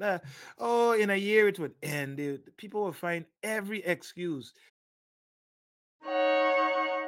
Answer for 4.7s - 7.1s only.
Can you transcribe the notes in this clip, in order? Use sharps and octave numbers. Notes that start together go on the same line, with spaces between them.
D#4 C#5 F#5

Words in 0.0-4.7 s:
Uh, oh, in a year it would end. people will find every excuse